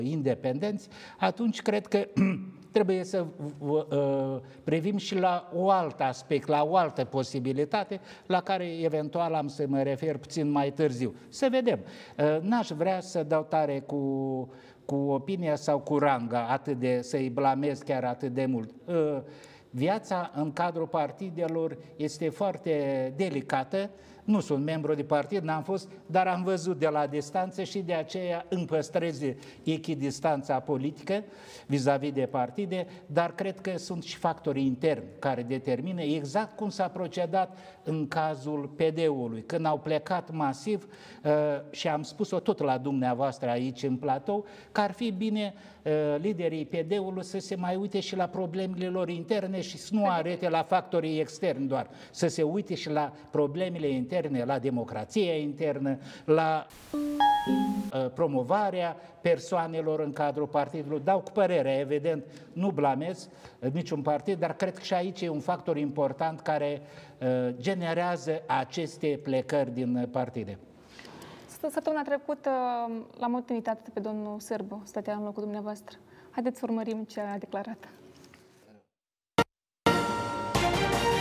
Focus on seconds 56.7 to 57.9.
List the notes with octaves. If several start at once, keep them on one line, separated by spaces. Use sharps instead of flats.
D4 D5
G#5 A#5
G3 G#3 C4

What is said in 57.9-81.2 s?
uh, promovarea persoanelor în cadrul partidului. Dau cu părerea, evident, nu blamez uh, niciun partid, dar cred că și aici e un factor important care uh, generează aceste plecări din uh, partide. Săptămâna trecută l-am invitat pe domnul Sârbu, stătea în locul dumneavoastră. Haideți să urmărim ce a declarat.